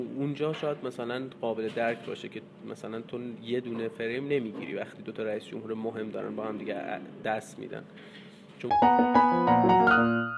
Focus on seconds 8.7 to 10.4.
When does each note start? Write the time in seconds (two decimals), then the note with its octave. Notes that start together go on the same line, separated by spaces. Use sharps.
8.71 G#5
8.82 B3 F#5 A#5
8.99 B3
9.14 B3 G#5 B5
9.32 F3
9.47 A#2 F#5 A#5
9.64 F#3
9.69 F#5 A#5
9.80 A#3
9.87 F6
9.91 D#6 F#6
9.97 A#2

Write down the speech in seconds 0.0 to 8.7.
اونجا شاید مثلا قابل درک باشه که مثلا تو یه دونه فریم نمی‌گیری وقتی دو تا رئیس جمهور مهم دارن با هم دیگه دست میدن. چون